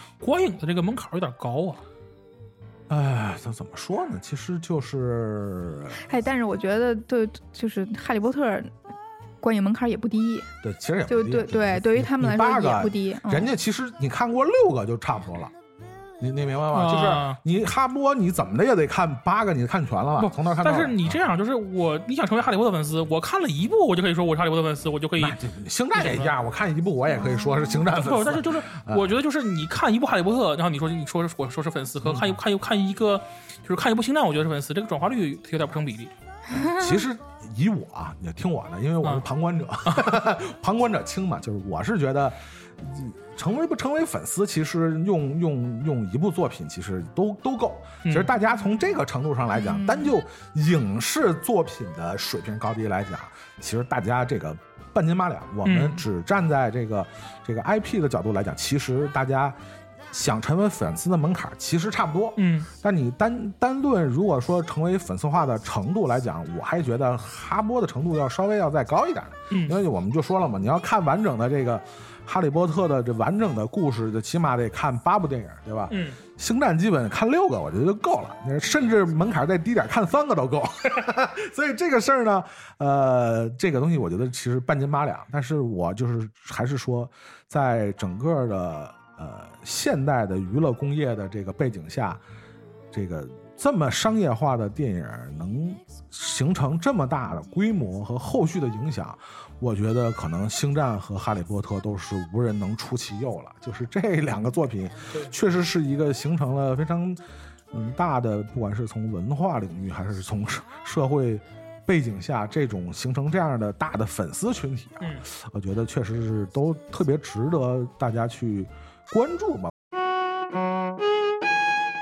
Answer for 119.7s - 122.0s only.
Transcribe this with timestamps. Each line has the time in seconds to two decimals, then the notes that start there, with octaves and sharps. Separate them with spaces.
119.94 F#4
120.53 F#3
121.00 G#4
121.42 G#5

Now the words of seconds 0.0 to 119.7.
观影的这个门槛有点高啊？哎，怎怎么说呢？其实就是哎，但是我觉得对，就是《哈利波特》观影门槛也不低，对，其实也就不低对对，对于他们来说也不低。嗯人家其实你看过六个就差不多了。你你明白吗？啊就是你哈波，你怎么的也得看八个，你看全了吧？不从头看到。但是你这样就是我，你想成为哈利波特粉丝，我看了一部，我就可以说我是哈利波特粉丝，我就可以星战也一样，我看一部我也可以说是星战粉不，丝。但是就是我觉得就是你看一部哈利波特，然后你说你说是我说是粉丝和看一看一看一个就是看一部星战，我觉得是粉丝，这个转化率有点不成比例。其实以我啊，你听我的，因为我是啊旁观者，旁观者清嘛，就是我是觉得。嗯成为不成为粉丝，其实用用用一部作品，其实都都够。其实大家从这个程度上来讲，单就影视作品的水平高低来讲，其实大家这个半斤八两。我们嗯只站在这个 这个 IP 的角度来讲，其实大家 想成为粉丝的门槛其实差不多。嗯，但你单单论如果说成为粉丝化的程度来讲，我还觉得哈波的程度要稍微要再高一点。嗯因为我们就说了嘛，你要看完整的这个哈利波特的这完整的故事，就起码得看八部电影，对吧？嗯，星战基本看六个，我觉得就够了，甚至门槛再低点，看三个都够。所以这个事儿呢，呃，这个东西我觉得其实半斤八两，但是我就是还是说，在整个的呃现代的娱乐工业的这个背景下，这个这么商业化的电影能形成这么大的规模和后续的影响，我觉得可能《星战》和《哈利波特》都是无人能出其右了。就是这两个作品，确实是一个形成了非常嗯大的，不管是从文化领域还是从社社会背景下，这种形成这样的大的粉丝群体啊，嗯我觉得确实是都特别值得大家去关注吧。